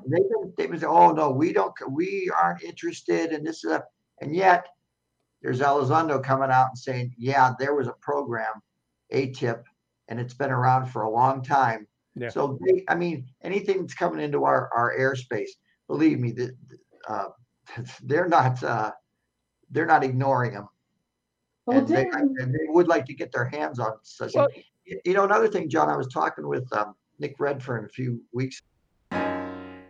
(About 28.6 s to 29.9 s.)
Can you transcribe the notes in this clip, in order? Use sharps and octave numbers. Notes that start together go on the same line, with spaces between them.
F#2 F3 D#4 G#5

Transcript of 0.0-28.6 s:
They've been, they've been saying, oh, no, we don't, we aren't interested in this. Uh, and yet there's Elizondo coming out and saying, yeah, there was a program, ATIP, and it's been around for a long time. Yeah. So, they, I mean, anything that's coming into our, our airspace, believe me, that uh, they're not, uh, they're not ignoring them Well, and they, didn't, and they would like to get their hands on such. Well- you know, another thing, John, I was talking with um, Nick Redfern a few weeks